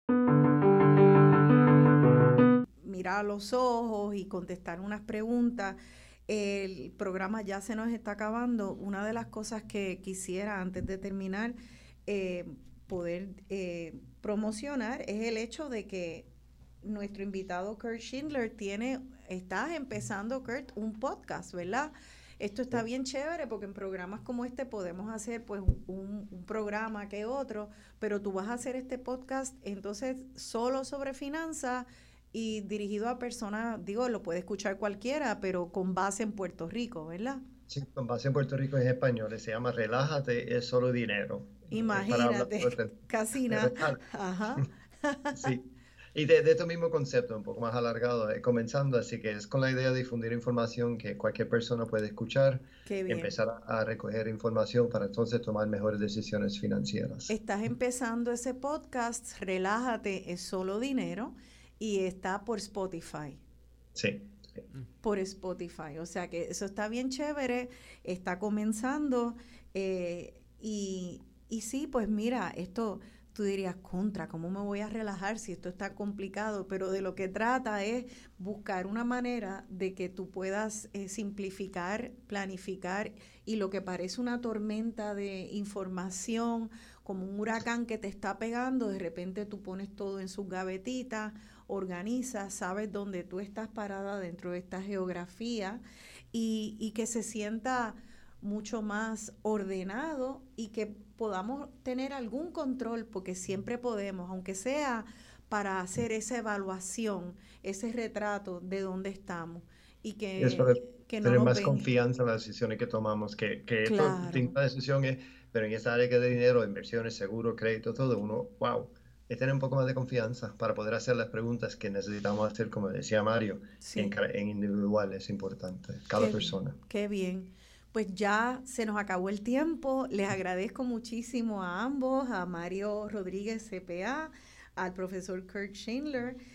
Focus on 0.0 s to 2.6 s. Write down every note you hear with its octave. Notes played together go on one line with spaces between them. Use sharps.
B3
D3
D3
G3
D3
G3
D3
D3
B3
D3
D3
B2
B2
B3